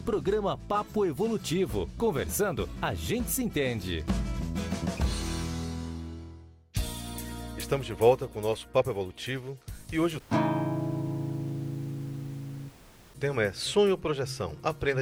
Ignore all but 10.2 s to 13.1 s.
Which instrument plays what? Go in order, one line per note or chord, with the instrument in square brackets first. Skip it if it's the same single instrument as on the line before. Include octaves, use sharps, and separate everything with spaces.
[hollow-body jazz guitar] A2 C#3 E3 D#4